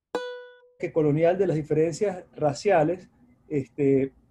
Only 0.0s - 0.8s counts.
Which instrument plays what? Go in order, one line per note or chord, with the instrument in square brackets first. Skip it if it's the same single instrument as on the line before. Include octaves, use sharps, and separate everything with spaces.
[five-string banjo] B4